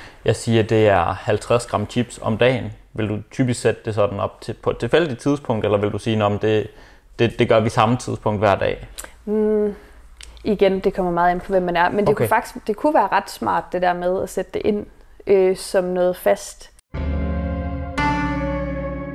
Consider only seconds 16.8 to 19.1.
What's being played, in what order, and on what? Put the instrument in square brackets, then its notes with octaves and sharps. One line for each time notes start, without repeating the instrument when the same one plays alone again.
[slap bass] F1 C3 [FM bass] D2 [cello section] C#4 C5 F5
[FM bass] B1 [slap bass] C#3 F3 F#3 [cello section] C#4 C#5 [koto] D4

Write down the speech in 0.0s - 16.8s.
jeg siger, at det er 50 gram chips om dagen, vil du typisk sætte det sådan op til, på et tilfældigt tidspunkt, eller vil du sige, at det, det, det gør vi samme tidspunkt hver dag? mm, igen, det kommer meget an på, hvem man er, men det, okay. kunne faktisk, det kunne være ret smart, det der med at sætte det ind øh, som noget fast.